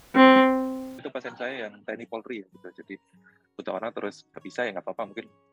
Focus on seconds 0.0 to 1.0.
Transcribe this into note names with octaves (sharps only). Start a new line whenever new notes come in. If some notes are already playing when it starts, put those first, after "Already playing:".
C4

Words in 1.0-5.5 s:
itu pasien saya yang TNI Polri ya gitu. Jadi butuh warna terus bisa ya nggak apa-apa mungkin